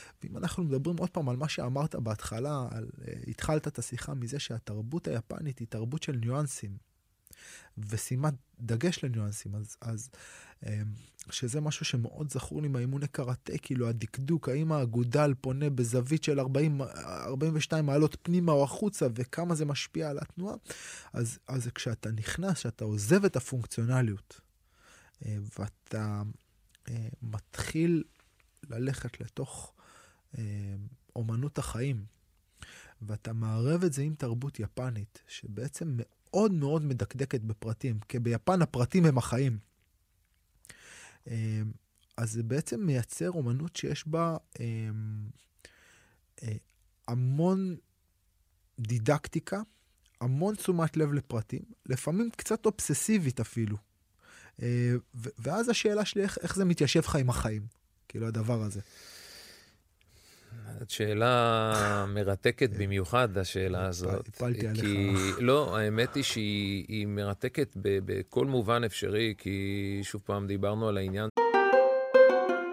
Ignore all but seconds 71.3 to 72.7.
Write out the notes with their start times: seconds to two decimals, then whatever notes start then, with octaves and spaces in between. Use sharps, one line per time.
71.37 A#4
71.54 G4
71.73 C5
72.14 C5
72.29 F#4
72.49 F4